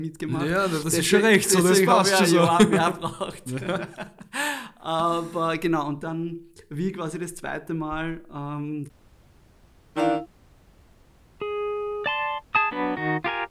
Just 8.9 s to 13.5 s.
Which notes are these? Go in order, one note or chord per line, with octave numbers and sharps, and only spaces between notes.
D#3 E3 D4 E4 F5
G#4
D5 A5 C6
G#4 A5 D#6
F#3 B3 D4 B4
D#3 D#4 F#4
F4 G4 A#4 G#5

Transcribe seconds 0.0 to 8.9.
mitgemacht. Ja, das deswegen, ist schon recht, so das passt schon so. mehr braucht. Ja. Aber genau, und dann, wie quasi das zweite Mal ähm,